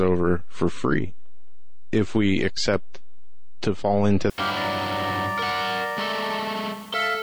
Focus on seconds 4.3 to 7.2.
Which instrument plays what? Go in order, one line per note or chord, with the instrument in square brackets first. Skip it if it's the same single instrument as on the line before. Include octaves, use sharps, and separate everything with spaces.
[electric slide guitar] G2 F#3 E4 [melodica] G4 F5
[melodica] D5 A#5
[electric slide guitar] A#4 F#5
G#3 A3 A4
[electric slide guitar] A4 [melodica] E5 F5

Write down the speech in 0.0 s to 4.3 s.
over for free if we accept to fall into